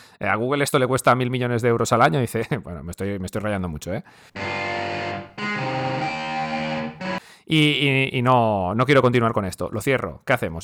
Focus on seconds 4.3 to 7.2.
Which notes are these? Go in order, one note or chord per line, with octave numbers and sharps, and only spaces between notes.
G2 F4
G#3
C3 D#3
D#2 G5
F#3 E4